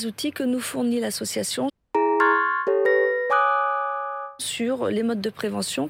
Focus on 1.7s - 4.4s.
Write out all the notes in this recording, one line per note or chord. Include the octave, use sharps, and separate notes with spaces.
E4 G#4 A#5
C6 C#6 F6 F#6 G#6 A6
G4 A4 C#5
B4 A#6
C#5 G#5 D6 D#6 F#6 G#6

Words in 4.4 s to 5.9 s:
sur les modes de prévention,